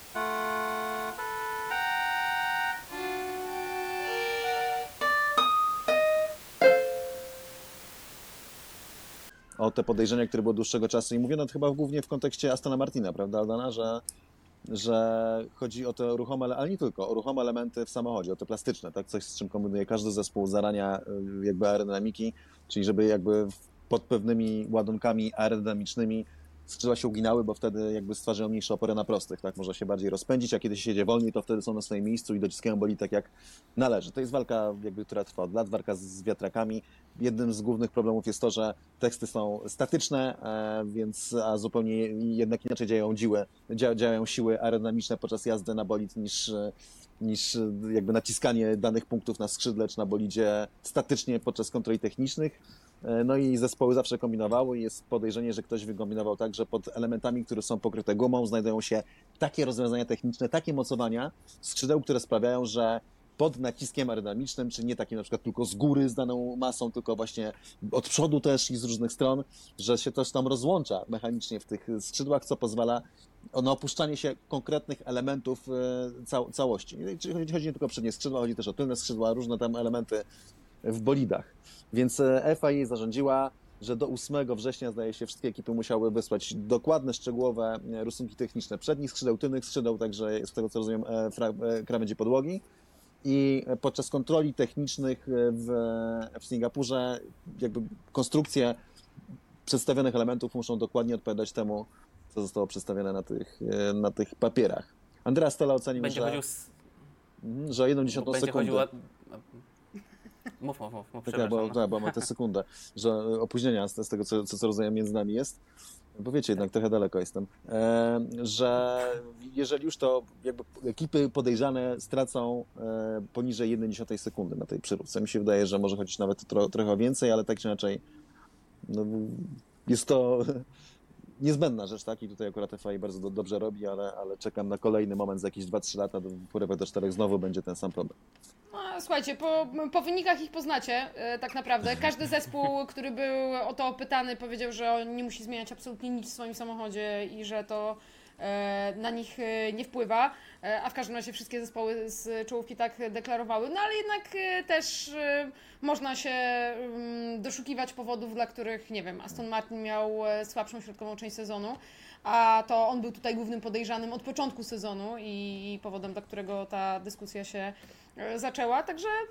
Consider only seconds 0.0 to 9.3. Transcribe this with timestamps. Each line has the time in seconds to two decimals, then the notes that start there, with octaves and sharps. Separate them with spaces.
0.15 A3 F4 F#5
1.18 A4 B4
1.70 F#5 G5 A#5
2.89 D4 F4 F#4
3.44 G5 A5
4.01 A#4 D5
4.44 F#5
5.01 D5
5.37 D#6
5.88 D#5
6.61 A4 C5 F5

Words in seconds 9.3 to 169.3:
o te podejrzenia, które były od dłuższego czasu. I mówiono to chyba głównie w kontekście Astona Martina, prawda, Aldana, że że chodzi o te ruchome, ale nie tylko, o ruchome elementy w samochodzie, o te plastyczne, tak, coś z czym kombinuje każdy zespół zarania y, jakby aerodynamiki, czyli żeby jakby pod pewnymi ładunkami aerodynamicznymi skrzydła się uginały, bo wtedy jakby stwarzają mniejsze opory na prostych, tak, można się bardziej rozpędzić, a kiedy się jedzie wolniej, to wtedy są na swoim miejscu i dociskają boli tak jak należy. To jest walka, jakby, która trwa od lat, walka z, wiatrakami. Jednym z głównych problemów jest to, że teksty są statyczne, e, więc a zupełnie jednak inaczej działają dziły, dzia, działają siły aerodynamiczne podczas jazdy na bolid niż, niż jakby naciskanie danych punktów na skrzydle czy na bolidzie statycznie podczas kontroli technicznych. E, No i zespoły zawsze kombinowały jest podejrzenie, że ktoś wykombinował tak, że pod elementami, które są pokryte gumą, znajdują się takie rozwiązania techniczne, takie mocowania skrzydeł, które sprawiają, że pod naciskiem aerodynamicznym, czy nie takim na przykład tylko z góry z daną masą, tylko właśnie od przodu też i z różnych stron, że się też tam rozłącza mechanicznie w tych skrzydłach, co pozwala na opuszczanie się konkretnych elementów e, cał całości. Chodzi nie tylko o przednie skrzydła, chodzi też o tylne skrzydła, różne tam elementy w bolidach. Więc e, FIA zarządziła, że do 8 września, zdaje się, wszystkie ekipy musiały wysłać dokładne, szczegółowe e, rysunki techniczne przednich skrzydeł, tylnych skrzydeł, także z tego co rozumiem, e, krawędzi podłogi. I podczas kontroli technicznych w, w Singapurze, jakby konstrukcje przedstawionych elementów muszą dokładnie odpowiadać temu, co zostało przedstawione na tych, na tych papierach. Andrea Stella ocenił, Będzie że, chodził z, Mhm, że 1 dziesiątą sekundy. chodziło... Mów, mów, mów, mów Tak, bo, no. tak, bo ma tę sekundę, że opóźnienia z, z tego, co, co, rozumiem, między nami jest. Bo wiecie, jednak trochę daleko jestem. E, że jeżeli już to jakby ekipy podejrzane stracą e, poniżej 1,1 sekundy na tej przyróbce. Mi się wydaje, że może chodzić nawet tro, trochę więcej, ale tak czy inaczej no, jest to niezbędna rzecz, tak? I tutaj akurat FAI bardzo do, dobrze robi, ale, ale czekam na kolejny moment za jakieś 2-3 lata, do porywek do czterech znowu będzie ten sam problem. No, słuchajcie, po, po wynikach ich poznacie, e, tak naprawdę. Każdy zespół, który był o to pytany, powiedział, że on nie musi zmieniać absolutnie nic w swoim samochodzie i że to na nich e, nie wpływa, e, a w każdym razie wszystkie zespoły z czołówki tak deklarowały, no ale jednak e, też e, można się mm, doszukiwać powodów, dla których, nie wiem, Aston Martin miał e, słabszą środkową część sezonu, a to on był tutaj głównym podejrzanym od początku sezonu i powodem, dla którego ta dyskusja się e, zaczęła, także